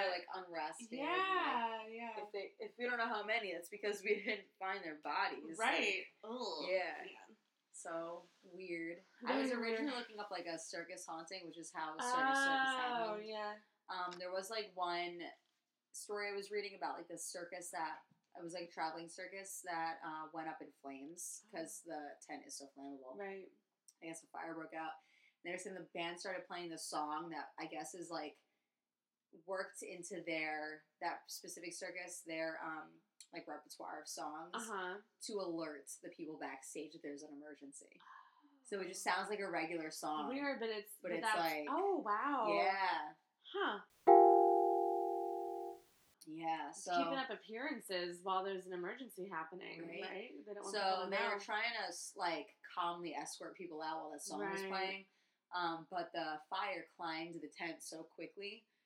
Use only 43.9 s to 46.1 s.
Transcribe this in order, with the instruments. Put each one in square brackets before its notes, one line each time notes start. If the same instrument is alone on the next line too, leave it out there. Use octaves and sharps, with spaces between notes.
[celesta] F4 G4 A#4 F5 G5 G#5